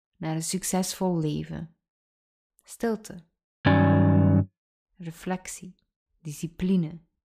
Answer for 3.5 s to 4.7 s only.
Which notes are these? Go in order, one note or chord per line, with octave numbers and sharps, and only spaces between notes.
G2 D#3 F#3 C#4 D5 G#5